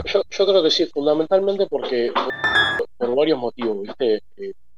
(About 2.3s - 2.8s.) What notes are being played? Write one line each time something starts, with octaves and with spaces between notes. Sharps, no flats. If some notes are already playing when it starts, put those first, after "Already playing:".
Already playing: A6
A6
G#6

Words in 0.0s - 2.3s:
yo, yo, yo creo que sí, fundamentalmente porque